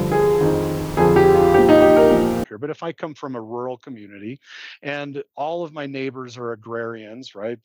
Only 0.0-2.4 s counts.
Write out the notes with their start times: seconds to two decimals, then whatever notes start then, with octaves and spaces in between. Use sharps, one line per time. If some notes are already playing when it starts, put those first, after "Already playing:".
Already playing: G2 D3 F3
0.12 G#4
0.40 F2 D#3
0.97 F2 D3 F3 G#4
1.16 G4
1.34 F4
1.53 F3 G4
1.58 A#2
1.69 D#4
1.82 G4
1.96 A#4
2.10 A#2 F3